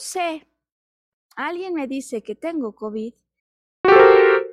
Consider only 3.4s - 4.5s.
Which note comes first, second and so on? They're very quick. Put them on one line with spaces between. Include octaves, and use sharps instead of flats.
F#4 G4 A4 C5 A#4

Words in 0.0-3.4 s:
sé, alguien me dice que tengo COVID,